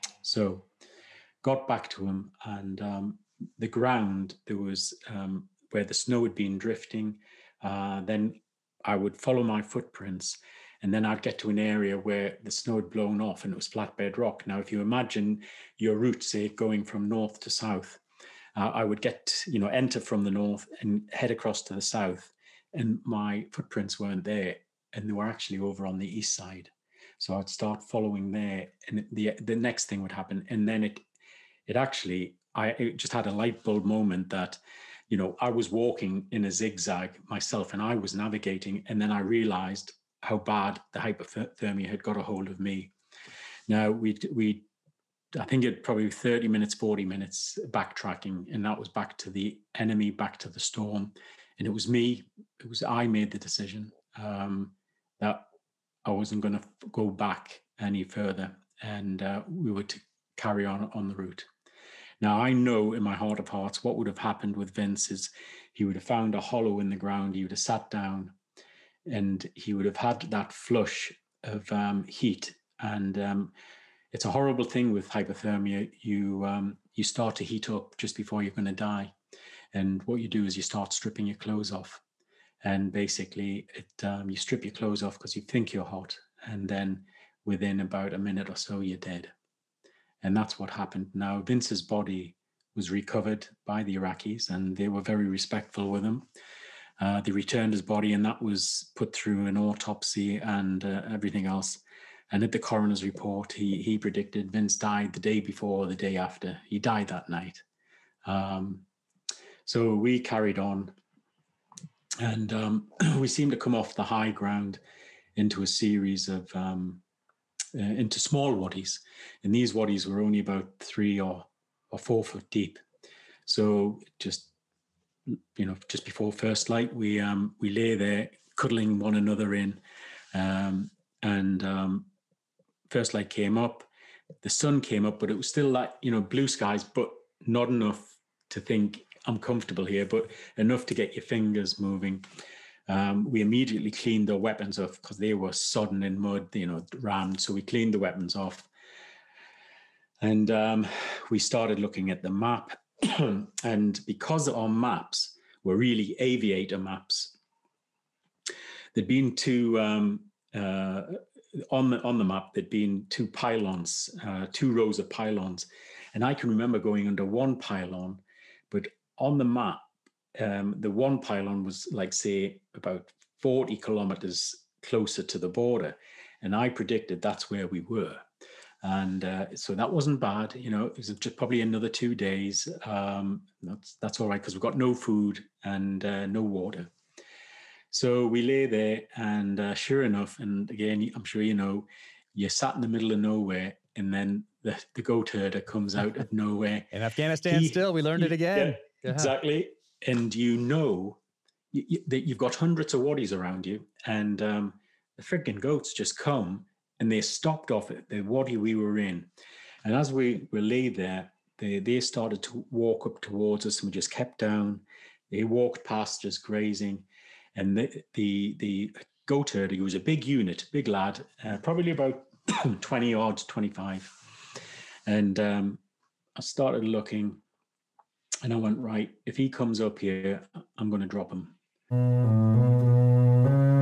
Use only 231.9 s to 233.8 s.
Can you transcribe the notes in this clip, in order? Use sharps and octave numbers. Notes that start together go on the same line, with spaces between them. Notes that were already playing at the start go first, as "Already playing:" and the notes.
Already playing: B2
A2
B2
B2
C#3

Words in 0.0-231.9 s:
So got back to him and um, the ground, there was um, where the snow had been drifting. Uh, then I would follow my footprints and then I'd get to an area where the snow had blown off and it was flatbed rock. Now, if you imagine your route, say, going from north to south, uh, I would get, you know, enter from the north and head across to the south, and my footprints weren't there, and they were actually over on the east side. So I'd start following there, and the the next thing would happen, and then it it actually I just had a light bulb moment that you know, I was walking in a zigzag myself and I was navigating. And then I realized how bad the hypothermia had got a hold of me. Now, we, we, I think it probably 30 minutes, 40 minutes backtracking. And that was back to the enemy, back to the storm. And it was me, it was, I made the decision um, that I wasn't going to go back any further. And uh, we were to carry on on the route. Now, I know in my heart of hearts what would have happened with Vince is he would have found a hollow in the ground, he would have sat down, and he would have had that flush of um, heat. And um, it's a horrible thing with hypothermia. You um, you start to heat up just before you're going to die, and what you do is you start stripping your clothes off, and basically it um, you strip your clothes off because you think you're hot, and then within about a minute or so you're dead. And that's what happened. Now, Vince's body was recovered by the Iraqis, and they were very respectful with him. Uh, they returned his body, and that was put through an autopsy and uh, everything else. And at the coroner's report, he he predicted Vince died the day before, the day after. He died that night. Um, so we carried on, and um, we seemed to come off the high ground into a series of um, uh, into small wadis, and these wadis were only about three or or four foot deep. So just you know, just before first light, we um, we lay there cuddling one another in, um, and um, first light came up. The sun came up, but it was still like you know blue skies, but not enough to think I'm comfortable here, but enough to get your fingers moving. Um, we immediately cleaned the weapons off because they were sodden in mud, you know, rammed. So we cleaned the weapons off. And um, we started looking at the map. and because our maps were really aviator maps, there'd been two um, uh, on the on the map. There'd been two pylons, uh, two rows of pylons, and I can remember going under one pylon, but on the map um, the one pylon was like say about 40 kilometers closer to the border and i predicted that's where we were and uh, so that wasn't bad you know it was just probably another two days um, that's that's all right because we've got no food and uh, no water so we lay there and uh, sure enough and again i'm sure you know you're sat in the middle of nowhere and then the, the goat herder comes out of nowhere. In Afghanistan, he, still, we learned he, it again. Yeah, yeah. Exactly. And you know you, you, that you've got hundreds of wadis around you, and um, the freaking goats just come and they stopped off at the wadi we were in. And as we were laid there, they, they started to walk up towards us and we just kept down. They walked past just grazing. And the, the, the goat herder, he was a big unit, big lad, uh, probably about 20 odd, 25. And um, I started looking and I went, right, if he comes up here, I'm going to drop him.